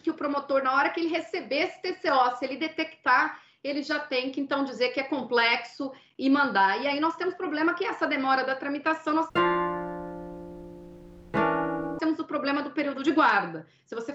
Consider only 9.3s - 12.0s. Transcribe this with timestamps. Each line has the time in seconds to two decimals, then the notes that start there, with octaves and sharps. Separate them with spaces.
9.35 F3 D4 F4 F5
11.34 E3 C#4 D4 A#4